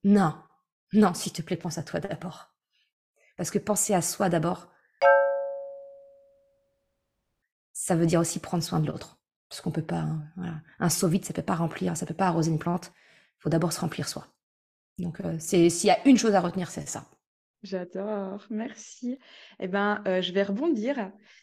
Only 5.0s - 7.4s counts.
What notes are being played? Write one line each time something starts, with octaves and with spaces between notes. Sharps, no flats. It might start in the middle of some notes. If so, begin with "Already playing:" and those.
C#5 F5 A5 E6 G6